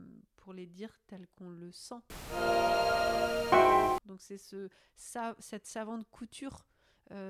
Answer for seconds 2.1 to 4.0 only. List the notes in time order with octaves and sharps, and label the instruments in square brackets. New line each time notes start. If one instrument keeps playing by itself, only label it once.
[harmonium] G2 F3 F4 [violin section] A#3 D#5 F6
[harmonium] G#2 G#3 E4 [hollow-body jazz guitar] F#4 [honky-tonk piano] E5 G5 C6